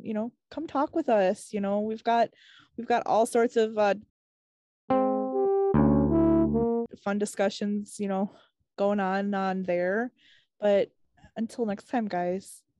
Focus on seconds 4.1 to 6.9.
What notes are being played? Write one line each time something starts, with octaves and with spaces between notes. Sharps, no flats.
G#3 C4
G4
D2 C#4
E4
A#3